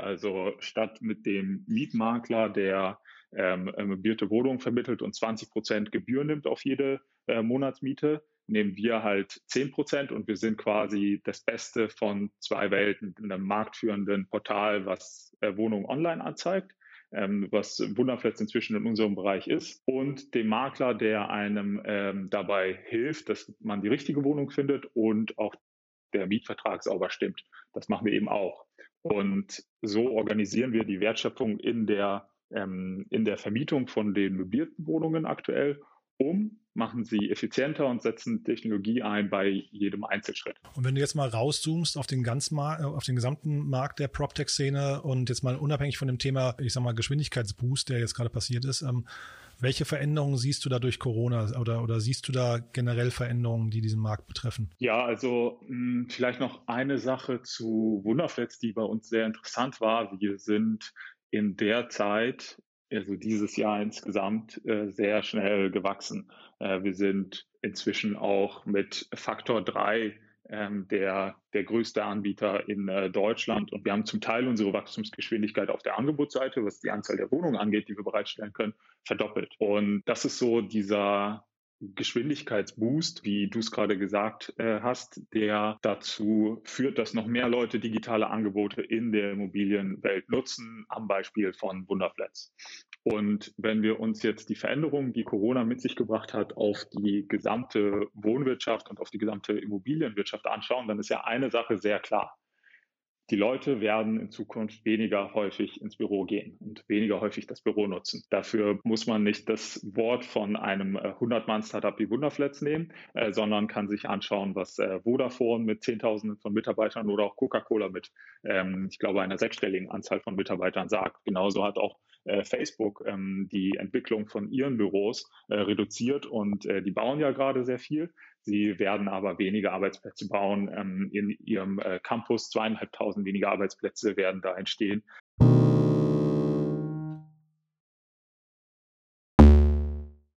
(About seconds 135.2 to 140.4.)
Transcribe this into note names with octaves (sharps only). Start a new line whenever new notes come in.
D2 B2 D#3
D2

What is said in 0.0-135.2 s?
Also statt mit dem Mietmakler, der ähm, möblierte Wohnungen vermittelt und 20 Prozent Gebühr nimmt auf jede äh, Monatsmiete, nehmen wir halt 10 Prozent und wir sind quasi das Beste von zwei Welten in einem marktführenden Portal, was äh, Wohnungen online anzeigt ähm, was Wunderflats inzwischen in unserem Bereich ist, und dem Makler, der einem ähm, dabei hilft, dass man die richtige Wohnung findet und auch der Mietvertrag sauber stimmt. Das machen wir eben auch. Und so organisieren wir die Wertschöpfung in der, ähm, in der Vermietung von den möblierten Wohnungen aktuell um, machen sie effizienter und setzen Technologie ein bei jedem Einzelschritt. Und wenn du jetzt mal rauszoomst auf den ganzen Mar auf den gesamten Markt der PropTech-Szene und jetzt mal unabhängig von dem Thema, ich sag mal, Geschwindigkeitsboost, der jetzt gerade passiert ist, ähm, welche Veränderungen siehst du da durch Corona oder, oder siehst du da generell Veränderungen, die diesen Markt betreffen? Ja, also mh, hm, vielleicht noch eine Sache zu Wunderflats, die bei uns sehr interessant war. Wir sind in der Zeit also dieses Jahr insgesamt äh, sehr schnell gewachsen. Äh, wir sind inzwischen auch mit Faktor drei ähm, der, der größte Anbieter in äh, Deutschland. Und wir haben zum Teil unsere Wachstumsgeschwindigkeit auf der Angebotsseite, was die Anzahl der Wohnungen angeht, die wir bereitstellen können, verdoppelt. Und das ist so dieser Geschwindigkeitsboost, wie du es gerade gesagt äh, hast, der dazu führt, dass noch mehr Leute digitale Angebote in der Immobilienwelt nutzen, am Beispiel von Wunderflats. Und wenn wir uns jetzt die Veränderungen, die Corona mit sich gebracht hat, auf die gesamte Wohnwirtschaft und auf die gesamte Immobilienwirtschaft anschauen, dann ist ja eine Sache sehr klar die Leute werden in Zukunft weniger häufig ins Büro gehen und weniger häufig das Büro nutzen. Dafür muss man nicht das Wort von einem 100-Mann-Startup äh, wie Wunderflats nehmen, äh, sondern kann sich anschauen, was äh, Vodafone mit Zehntausenden von Mitarbeitern oder auch Coca-Cola mit, ähm, ich glaube, einer sechsstelligen Anzahl von Mitarbeitern sagt. Genauso hat auch äh, Facebook ähm, die Entwicklung von ihren Büros äh, reduziert und äh, die bauen ja gerade sehr viel. Sie werden aber weniger Arbeitsplätze bauen ähm, in ihrem äh, Campus. Zweieinhalbtausend weniger Arbeitsplätze werden da entstehen,